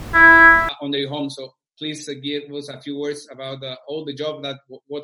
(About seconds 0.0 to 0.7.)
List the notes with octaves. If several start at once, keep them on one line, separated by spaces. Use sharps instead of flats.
E4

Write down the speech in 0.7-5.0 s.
on their home. So please uh, give us a few words about all the job that World